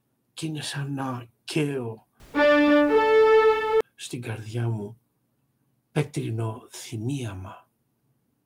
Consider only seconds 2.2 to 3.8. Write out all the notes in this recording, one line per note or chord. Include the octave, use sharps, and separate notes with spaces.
D4
A4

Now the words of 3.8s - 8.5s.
στην καρδιά μου πέτρινο θυμίαμα.